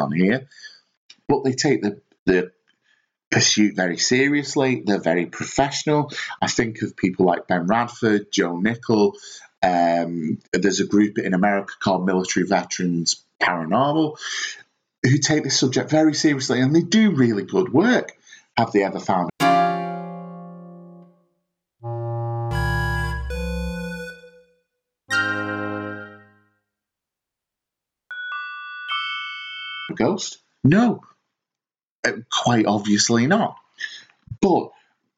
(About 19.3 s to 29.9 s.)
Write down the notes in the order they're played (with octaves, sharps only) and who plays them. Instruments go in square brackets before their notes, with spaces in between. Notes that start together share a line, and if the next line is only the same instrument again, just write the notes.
[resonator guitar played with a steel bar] F3 C#4 F4 G4 D5
[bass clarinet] A#2
[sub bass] C2 [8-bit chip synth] D#3 B5 G#6
[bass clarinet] F3 [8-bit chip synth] B4
[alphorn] G#2 [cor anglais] C4 [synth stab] F6 G6 A#6
[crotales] F#6
D6
D6 E6 C#7 E7 G7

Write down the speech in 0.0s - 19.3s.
on here. But they take the, the pursuit very seriously, they're very professional. I think of people like Ben Radford, Joe Nickell. Um, there's a group in America called Military Veterans Paranormal who take this subject very seriously and they do really good work. Have they ever found